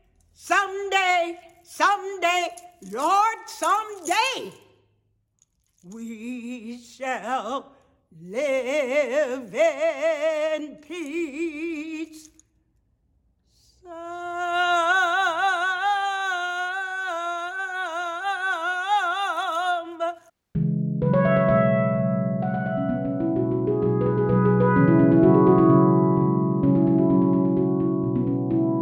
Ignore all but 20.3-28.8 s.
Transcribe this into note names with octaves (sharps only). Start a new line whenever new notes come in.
C#3 E3 G#3
C#3 F#3 B4
C#5
E5
C#5
B2 G#3 E5
C#3 F#3
B2 G#3 F#5
F#5
E5
C#4
B2 G#3 B3
C#4
E4
B2 G#3 F#4
F#4
G#4
B2 F#3 G#4
B4
G#4
G#4
B2 F#3 B4
G#4
B4
C#3 E3 G#3 C#4
E4
C#4
E4
C#3 F#3 F#4
G#4
F#4
E4
C#3 F#3 C#4
C#3 G#3
C#3 F#3 C#4
E4
E4
F#4
B2 F#3 C#4
C#4
C#4
E4
C#3 F#3 F#4
E4
B2 G#3
B3
C#4
C#3 G#3 E4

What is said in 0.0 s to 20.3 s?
someday, someday, Lord, someday we shall live in peace. Someday,